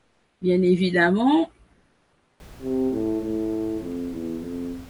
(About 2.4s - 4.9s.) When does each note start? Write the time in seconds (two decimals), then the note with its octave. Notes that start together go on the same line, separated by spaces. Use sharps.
2.60 C3
2.91 A2
3.21 A2
3.80 F2
4.10 E2
4.40 F2